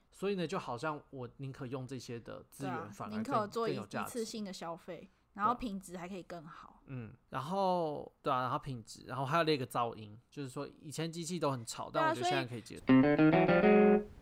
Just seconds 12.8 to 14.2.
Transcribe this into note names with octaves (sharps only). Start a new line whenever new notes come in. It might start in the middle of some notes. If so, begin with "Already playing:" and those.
C3
D3
D#3
E3 F#3
F3 G3
F#3 G#3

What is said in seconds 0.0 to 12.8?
所以呢，就好像我宁可用这些的资源，反而宁可做一一次性的消费。然后品质还可以更好。嗯，然后对啊，然后品质，然后还有那个噪音，就是说以前机器都很吵，但我觉得现在可以接受。